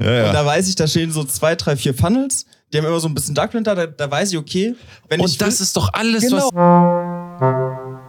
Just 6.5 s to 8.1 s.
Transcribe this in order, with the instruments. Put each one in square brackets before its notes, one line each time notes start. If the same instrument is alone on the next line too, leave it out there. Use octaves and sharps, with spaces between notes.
[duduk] F3
C3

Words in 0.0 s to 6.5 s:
Ja, ja. Und da weiß ich, da stehen so zwei, drei, vier Funnels. Die haben immer so ein bisschen Darkblend da. Da, weiß ich, okay, wenn ich Und das will, ist doch alles, was Genau.